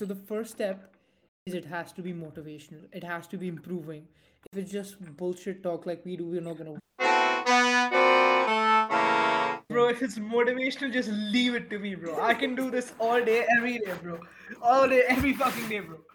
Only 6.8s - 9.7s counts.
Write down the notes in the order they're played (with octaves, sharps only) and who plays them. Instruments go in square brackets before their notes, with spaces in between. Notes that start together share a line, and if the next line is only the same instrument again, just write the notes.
[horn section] A2 A3 B3 C4 F#4
B3
F3 A#3 C4 F#4 B4 D5
A3 A4
A2 C#3 E3 A3 A#3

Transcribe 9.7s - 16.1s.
Bro, if it's motivational, just leave it to me, bro. I can do this all day, every day, bro. All day, every fucking day, bro.